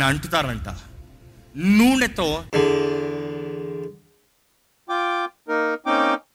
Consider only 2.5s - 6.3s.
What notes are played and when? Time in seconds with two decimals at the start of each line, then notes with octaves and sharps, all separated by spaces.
2.53 E2 D3
4.89 F4 G5 D6
5.48 A#3 D#4 A#4
5.86 A#3 C4 C#4 D#4 G5 D6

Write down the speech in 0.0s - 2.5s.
అంటుతారంట. నూనెతో